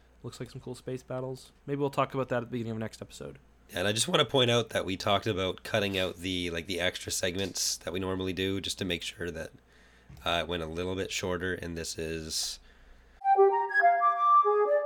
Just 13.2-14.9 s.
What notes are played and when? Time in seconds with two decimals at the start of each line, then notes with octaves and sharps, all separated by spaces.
13.22 G5
13.37 G4
13.51 A#5
13.70 G#6
13.82 F5
14.01 D6
14.15 D6
14.46 G#4
14.67 D5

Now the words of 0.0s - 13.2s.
looks like some cool space battles. Maybe we'll talk about that at the beginning of next episode. And I just want to point out that we talked about cutting out the like the extra segments that we normally do just to make sure that uh, it went a little bit shorter and this is